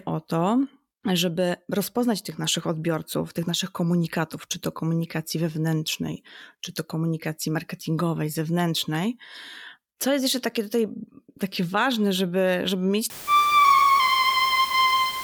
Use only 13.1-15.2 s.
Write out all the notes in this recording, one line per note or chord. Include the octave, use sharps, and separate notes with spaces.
D6
C#6
C6
C6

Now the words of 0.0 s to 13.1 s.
o to, żeby rozpoznać tych naszych odbiorców, tych naszych komunikatów, czy to komunikacji wewnętrznej, czy to komunikacji marketingowej, zewnętrznej, co jest jeszcze takie tutaj takie ważne, żeby, żeby mieć